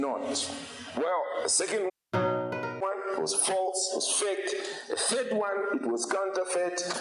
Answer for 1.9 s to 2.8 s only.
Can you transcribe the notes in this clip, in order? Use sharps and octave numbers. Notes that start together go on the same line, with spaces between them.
B2 F#3 D#4
B4
A#4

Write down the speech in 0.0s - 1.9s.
note. Well, the second